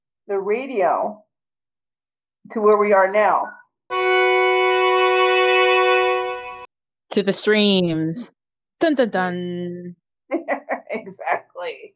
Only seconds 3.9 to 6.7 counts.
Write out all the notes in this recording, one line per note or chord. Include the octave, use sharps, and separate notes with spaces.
F#4 B4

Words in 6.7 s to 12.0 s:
To the streams. Dun dun dun. exactly.